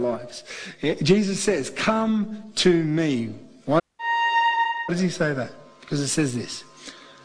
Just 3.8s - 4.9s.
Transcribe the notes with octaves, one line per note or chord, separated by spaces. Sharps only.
A#5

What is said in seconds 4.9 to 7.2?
does he say that? Because it says this.